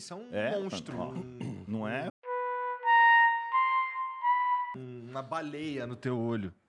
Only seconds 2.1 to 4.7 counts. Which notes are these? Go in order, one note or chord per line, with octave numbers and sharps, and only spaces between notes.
B4
A#5
C6
B5